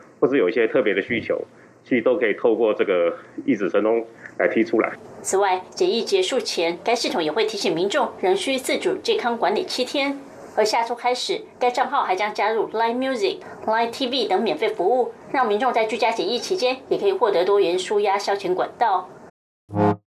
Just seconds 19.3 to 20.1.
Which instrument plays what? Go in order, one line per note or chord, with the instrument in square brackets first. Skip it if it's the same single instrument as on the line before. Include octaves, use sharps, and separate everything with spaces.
[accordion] G#2 F3 G#3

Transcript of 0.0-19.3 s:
或是有一些特别的需求，其实都可以透过这个一指神通来提出来。此外，检疫结束前，该系统也会提醒民众仍需自主健康管理七天。而下周开始，该账号还将加入 Line Music、Line TV 等免费服务，让民众在居家检疫期间也可以获得多元舒压消遣管道。